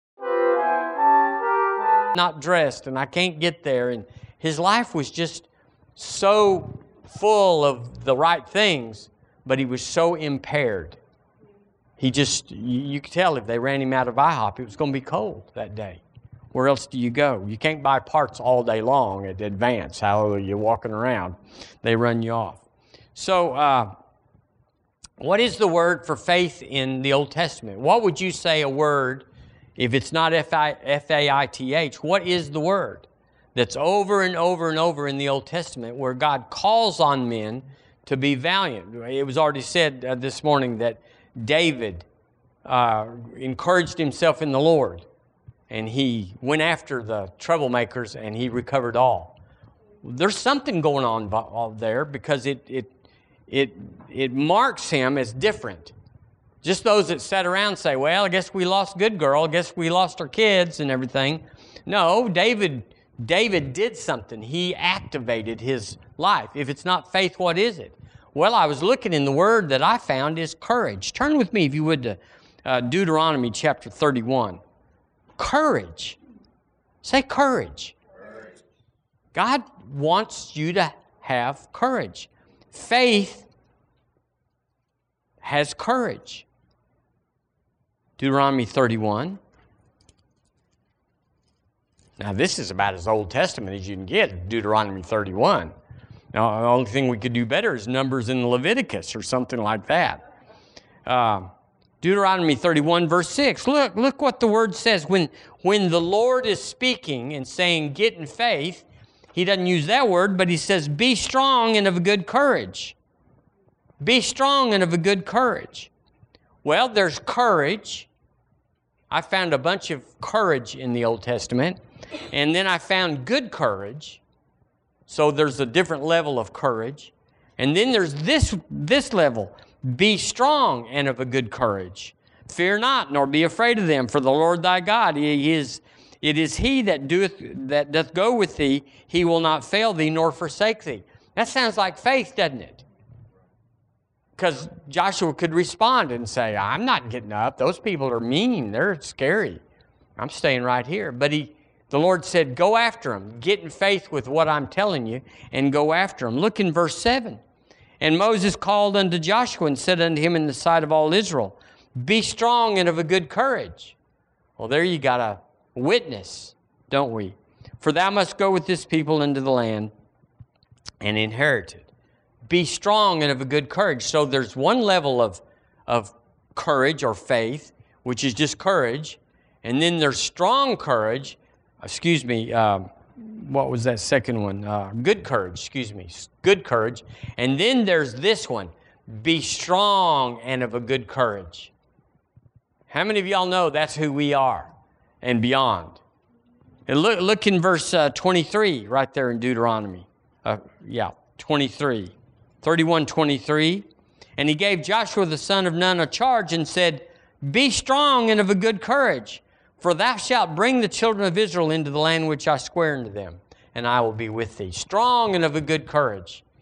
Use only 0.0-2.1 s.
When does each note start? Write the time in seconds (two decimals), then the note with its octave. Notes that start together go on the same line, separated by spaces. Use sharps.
0.21 C4 F4 G4 B4 C5
0.55 B3 E4 C5 G#5
0.96 C#4 G4 A5
1.39 G4 A#4
1.78 G#3 B4 A5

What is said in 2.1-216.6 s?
not dressed and i can't get there and his life was just so full of the right things but he was so impaired. He just, you, you could tell if they ran him out of IHOP, it was going to be cold that day. Where else do you go? You can't buy parts all day long at Advance. Hallelujah, you're walking around. They run you off. So, uh, what is the word for faith in the Old Testament? What would you say a word, if it's not F A I T H, what is the word that's over and over and over in the Old Testament where God calls on men to be valiant. It was already said uh, this morning that David uh, encouraged himself in the Lord and he went after the troublemakers and he recovered all. there's something going on there because it, it, it, it marks him as different. Just those that sat around say, well, I guess we lost good girl. I guess we lost our kids and everything. No, David, David did something. He activated his life. If it's not faith, what is it? Well, I was looking in the word that I found is courage. Turn with me, if you would, to uh, Deuteronomy chapter 31. Courage. Say courage. courage. God wants you to have courage. Faith has courage. Deuteronomy 31. Now, this is about as Old Testament as you can get, Deuteronomy 31. Now, the only thing we could do better is Numbers in Leviticus or something like that. Uh, Deuteronomy 31, verse 6. Look, look what the word says. When, when the Lord is speaking and saying, get in faith, he doesn't use that word, but he says, be strong and of a good courage. Be strong and of a good courage. Well, there's courage I found a bunch of courage in the Old Testament, and then I found good courage. So there's a different level of courage. And then there's this, this level be strong and of a good courage. Fear not, nor be afraid of them, for the Lord thy God, he is, it is he that doeth that doth go with thee, he will not fail thee nor forsake thee. That sounds like faith, doesn't it? because Joshua could respond and say, I'm not getting up. Those people are mean. They're scary. I'm staying right here. But he, the Lord said, Go after them. Get in faith with what I'm telling you and go after them. Look in verse 7. And Moses called unto Joshua and said unto him in the sight of all Israel, Be strong and of a good courage. Well, there you got a witness, don't we? For thou must go with this people into the land and inherit it be strong and of a good courage. So there's one level of, of courage or faith, which is just courage. And then there's strong courage. Excuse me. Uh, what was that second one? Uh, good courage. Excuse me. Good courage. And then there's this one. Be strong and of a good courage. How many of y'all know that's who we are and beyond? And look, look in verse uh, 23 right there in Deuteronomy. Uh, yeah, 23. 31 23. and he gave Joshua the son of Nun a charge and said, "Be strong and of a good courage, for thou shalt bring the children of Israel into the land which I swear unto them, and I will be with thee. Strong and of a good courage."